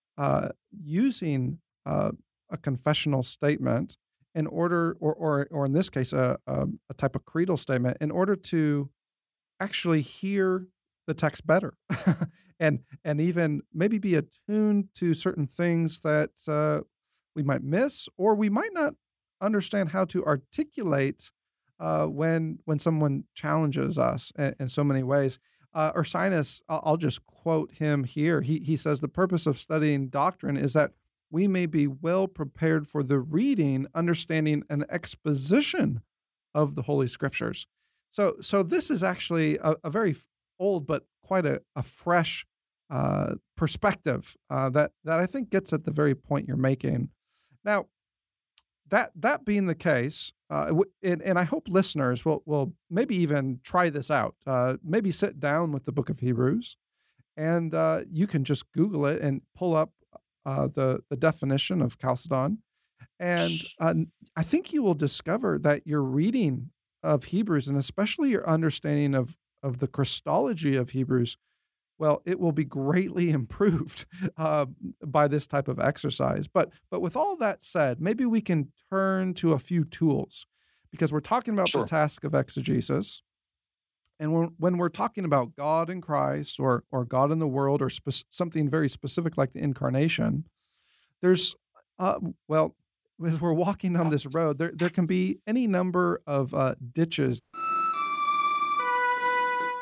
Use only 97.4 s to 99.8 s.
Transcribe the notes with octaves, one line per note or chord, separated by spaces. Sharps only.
E6
D6
B4
B4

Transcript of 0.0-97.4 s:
uh, using uh, a confessional statement in order, or or or in this case, a, a, a type of creedal statement, in order to actually hear the text better and and even maybe be attuned to certain things that uh, we might miss or we might not understand how to articulate uh, when when someone challenges us in, in so many ways. Uh, Ursinus, I'll, just quote him here. He he says the purpose of studying doctrine is that we may be well prepared for the reading, understanding, and exposition of the Holy Scriptures. So, so this is actually a, a very old but quite a, a fresh uh, perspective uh, that that I think gets at the very point you're making. Now, that that being the case, uh, and, and, I hope listeners will will maybe even try this out. Uh, maybe sit down with the Book of Hebrews, and uh, you can just Google it and pull up uh, the the definition of Chalcedon, and I think you will discover that your reading of Hebrews and especially your understanding of of the Christology of Hebrews, well, it will be greatly improved uh, by this type of exercise. But but with all that said, maybe we can turn to a few tools because we're talking about sure. the task of exegesis. And when, when we're talking about God in Christ or, or God in the world or spe- something very specific like the incarnation, there's, uh, well, as we're walking down this road, there there can be any number of uh, ditches